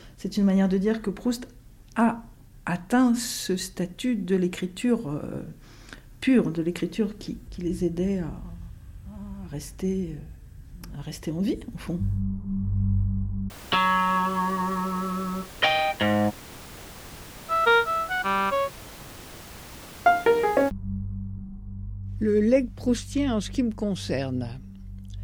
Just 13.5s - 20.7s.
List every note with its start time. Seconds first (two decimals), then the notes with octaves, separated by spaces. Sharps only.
13.73 F#3
15.63 D#5 G5
16.01 G#2
17.50 E5
17.66 A#4
17.86 E5
18.10 F#5
18.24 G3
18.52 C#5
20.06 F5
20.26 A#4
20.43 G#4
20.57 C#4